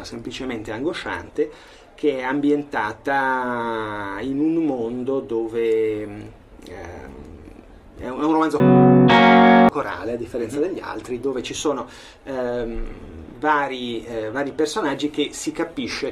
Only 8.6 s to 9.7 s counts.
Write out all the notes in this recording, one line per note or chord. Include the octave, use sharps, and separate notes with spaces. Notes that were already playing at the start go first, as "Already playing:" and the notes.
Already playing: C#3 F#3 B3
F#3 A#3 C#4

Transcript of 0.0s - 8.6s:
semplicemente angosciante, che è ambientata in un mondo dove ehm, è un romanzo